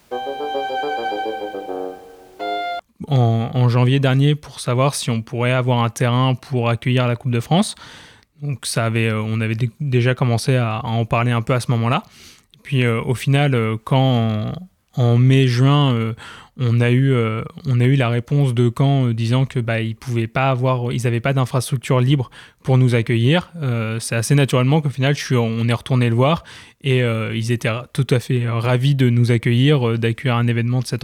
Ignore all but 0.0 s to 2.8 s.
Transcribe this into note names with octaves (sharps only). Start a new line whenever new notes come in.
B2 G5
C#3
D3
C#3
C3
D3
A#2
G#2
A2
G#2
G2
F#2
G#2 F5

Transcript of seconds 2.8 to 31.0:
en, janvier dernier pour savoir si on pourrait avoir un terrain pour accueillir la Coupe de France. Donc ça avait, euh, on avait dé- déjà commencé à, en parler un peu à ce moment-là. Puis euh, au final, euh, quand en, mai-juin, euh, on a eu euh, on a eu la réponse de Caen euh, disant que bah ils pouvaient pas avoir, ils pas d'infrastructure libre pour nous accueillir. C'est assez naturellement qu'au final, on est retourné le voir et ils étaient tout à fait ravis de nous accueillir, d'accueillir un événement de cette